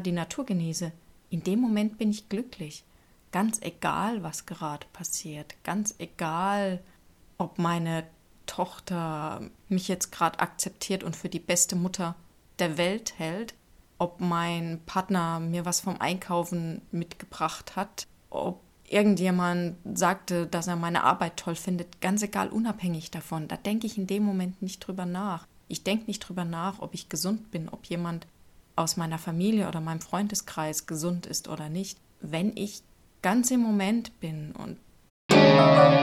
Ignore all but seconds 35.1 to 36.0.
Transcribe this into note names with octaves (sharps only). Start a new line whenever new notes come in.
D#2 F#3 G#3 C#4 D4
C#3 G#4
D#5 E5
C#5 D5 F#5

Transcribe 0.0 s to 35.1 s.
die Natur genieße, in dem Moment bin ich glücklich. Ganz egal, was gerade passiert, ganz egal, ob meine Tochter mich jetzt gerade akzeptiert und für die beste Mutter der Welt hält, ob mein Partner mir was vom Einkaufen mitgebracht hat, ob irgendjemand sagte, dass er meine Arbeit toll findet, ganz egal, unabhängig davon. Da denke ich in dem Moment nicht drüber nach. Ich denke nicht drüber nach, ob ich gesund bin, ob jemand aus meiner Familie oder meinem Freundeskreis gesund ist oder nicht. Wenn ich ganz im Moment bin und